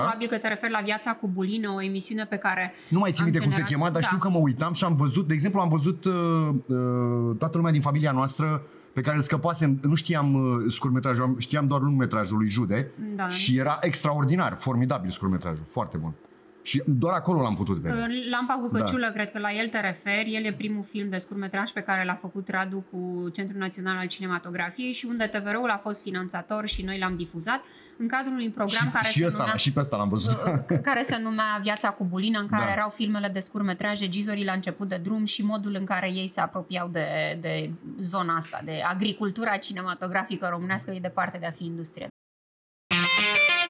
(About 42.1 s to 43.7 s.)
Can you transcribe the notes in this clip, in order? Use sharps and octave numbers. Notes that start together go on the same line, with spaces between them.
F3
C5
G#3
D5
F4